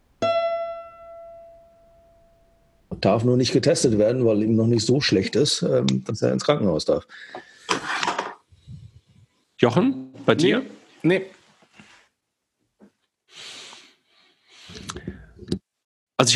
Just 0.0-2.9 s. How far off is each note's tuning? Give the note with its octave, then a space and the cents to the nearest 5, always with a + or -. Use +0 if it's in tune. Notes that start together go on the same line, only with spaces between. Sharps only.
E5 +35